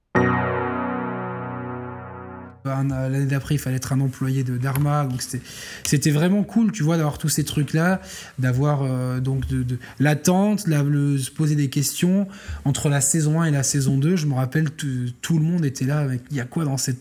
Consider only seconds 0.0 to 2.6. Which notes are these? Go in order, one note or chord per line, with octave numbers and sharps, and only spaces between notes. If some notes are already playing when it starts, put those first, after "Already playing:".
F#2 B2 A#6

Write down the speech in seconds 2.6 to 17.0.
L'année d'après il fallait être un employé de Dharma. Donc c'était c'était vraiment cool tu vois d'avoir tous ces trucs là d'avoir donc de, l'attente, se poser des questions entre la saison 1 et la saison 2. Je me rappelle, tout le monde était là avec il y a quoi dans cette